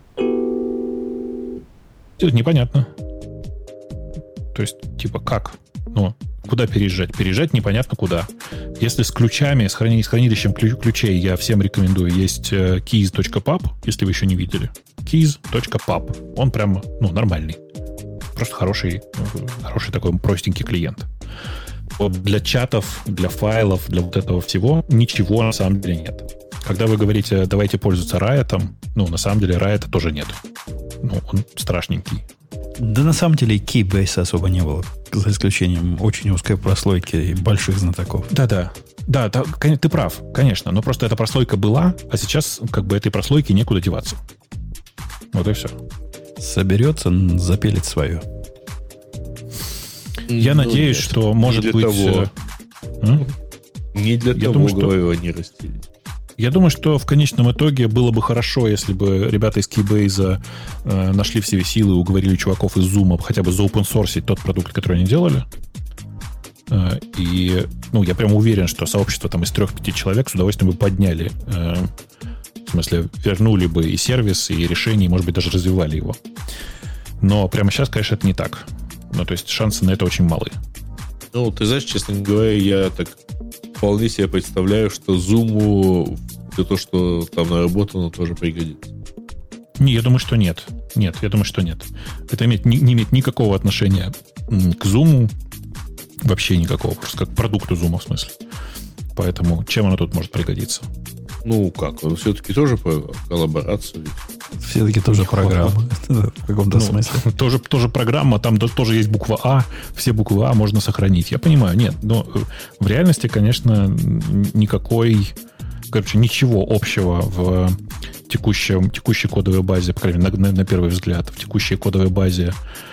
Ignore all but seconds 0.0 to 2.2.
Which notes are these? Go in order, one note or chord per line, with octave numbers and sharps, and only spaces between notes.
B3 E4 F#4 G4 A4 B4